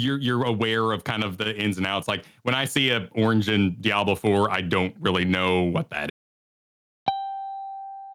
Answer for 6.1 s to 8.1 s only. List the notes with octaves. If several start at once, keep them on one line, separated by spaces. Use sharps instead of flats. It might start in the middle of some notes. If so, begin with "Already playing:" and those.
G5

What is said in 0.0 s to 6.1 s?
You're you're aware of kind of the ins and outs. Like when I see a orange in Diablo Four, I don't really know what that